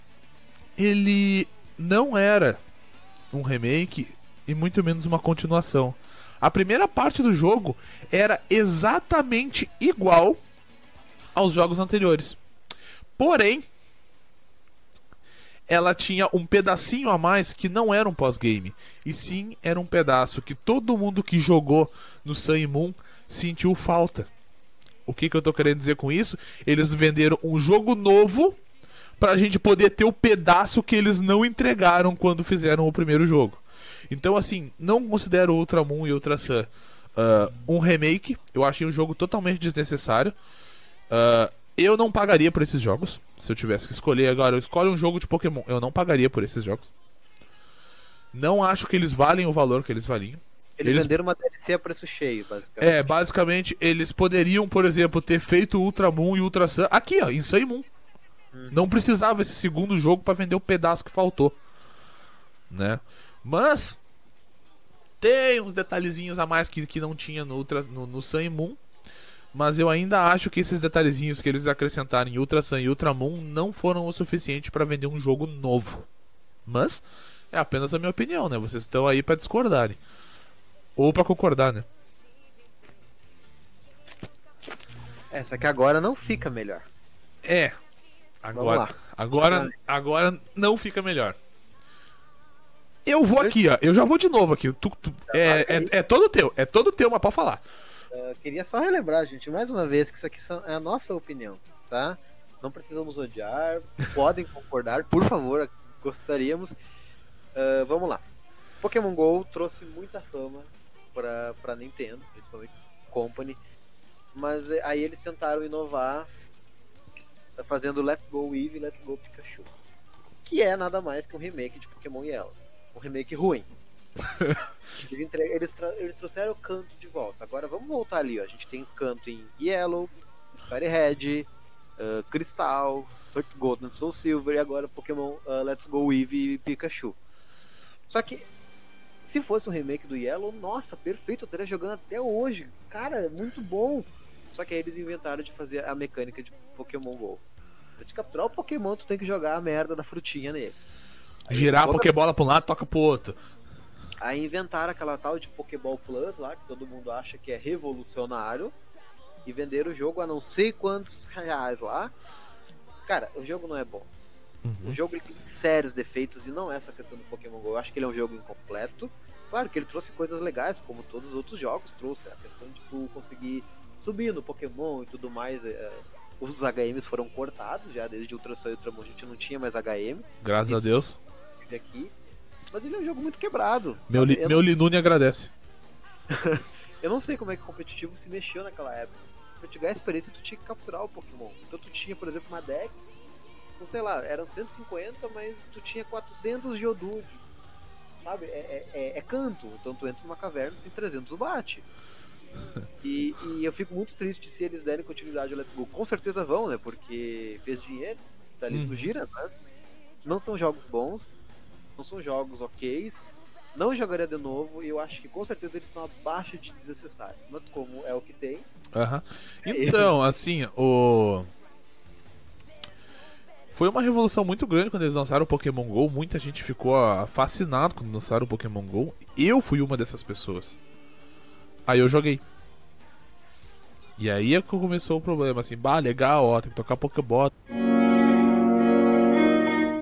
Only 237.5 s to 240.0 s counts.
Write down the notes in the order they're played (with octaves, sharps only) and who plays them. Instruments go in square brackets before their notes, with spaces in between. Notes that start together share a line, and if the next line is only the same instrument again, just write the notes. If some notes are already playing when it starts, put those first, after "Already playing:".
[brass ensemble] A#2 F#3 A#3 [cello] C#4
[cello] C#4
D#4